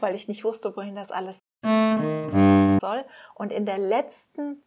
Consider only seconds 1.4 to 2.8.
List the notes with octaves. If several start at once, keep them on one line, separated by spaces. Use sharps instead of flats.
A3
D#3
G2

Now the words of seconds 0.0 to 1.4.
weil ich nicht wusste, wohin das alles